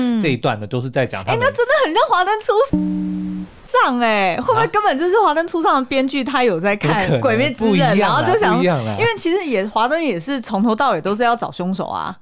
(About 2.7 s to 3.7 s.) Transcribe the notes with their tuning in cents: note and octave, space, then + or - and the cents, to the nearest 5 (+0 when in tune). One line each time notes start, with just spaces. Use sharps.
F#3 +0 D4 +40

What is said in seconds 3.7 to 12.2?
上》哎，会不会根本就是《华灯初上》的编剧他有在看《鬼灭之刃》，然后就想，因为其实也华灯也是从头到尾都是要找凶手啊。